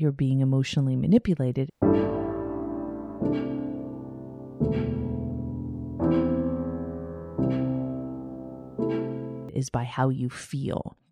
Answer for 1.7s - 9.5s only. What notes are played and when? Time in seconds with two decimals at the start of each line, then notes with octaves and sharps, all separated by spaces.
1.82 A1 G2 G3 E4 A4
3.21 C2 C3 A3 D4
4.60 E1 D2 D3 A3
5.99 E2 E3 C4
7.38 C2 C3 G3 C4
8.78 C3 A3 E4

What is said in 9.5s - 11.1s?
is by how you feel.